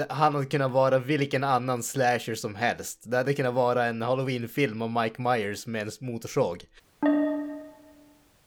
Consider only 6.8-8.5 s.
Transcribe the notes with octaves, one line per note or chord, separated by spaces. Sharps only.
D4 D#5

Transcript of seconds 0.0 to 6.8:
Han hade kunnat vara vilken annan slasher som helst. Det hade kunnat vara en halloween-film om Mike Myers med en motorsåg.